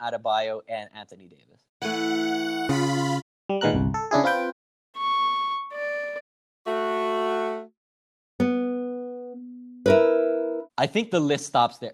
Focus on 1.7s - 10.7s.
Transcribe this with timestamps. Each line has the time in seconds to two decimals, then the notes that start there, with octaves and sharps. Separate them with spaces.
1.82 E3 A3 F#5
2.69 C#3 F4 B5
3.49 G3
3.61 A#2 D#3 G#3 B3 A#4 F#6
3.73 G1 C2
3.94 A4
4.11 C#3 D4 E4 G#4
4.24 C4 F4 B4 G5
4.97 C#6
5.74 D5
6.67 A3 F#4
8.40 B3
9.86 E4 A#4 B4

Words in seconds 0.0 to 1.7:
Adebayo and Anthony Davis.